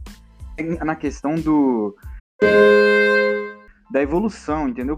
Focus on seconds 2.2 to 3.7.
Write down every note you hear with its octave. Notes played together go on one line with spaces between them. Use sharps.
G#3 C5